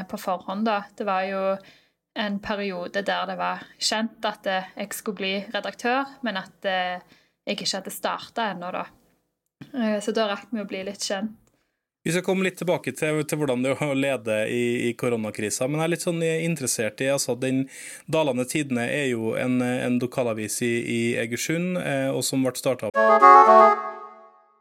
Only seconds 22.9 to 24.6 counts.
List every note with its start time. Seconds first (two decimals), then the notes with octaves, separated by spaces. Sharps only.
22.95 A3 C#5
23.09 G#4
23.21 C#4 F#4 G#4
23.34 A4
23.46 A3 F#4
23.59 G#4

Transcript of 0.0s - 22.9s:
på forhånd. da. Det var jo en periode der det var kjent at eh, jeg skulle bli redaktør, men at jeg ikke hadde starta ennå, da. Eh, Så da rakk vi å bli litt kjent. Vi skal komme litt tilbake til, til hvordan det er å lede i, i koronakrisa, men jeg er litt sånn interessert i altså den Dalane Tidene er jo en, en lokalavis i, i Egersund, eh, og som ble starta